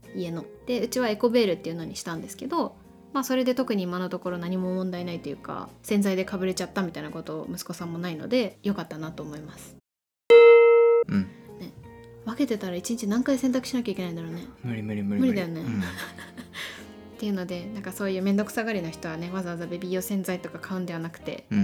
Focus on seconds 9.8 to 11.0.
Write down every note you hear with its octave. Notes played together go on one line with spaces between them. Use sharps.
A#4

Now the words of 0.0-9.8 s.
家の。でうちはエコベールっていうのにしたんですけどまあそれで特に今のところ何も問題ないというか洗剤でかぶれちゃったみたいなこと息子さんもないので良かったなと思います。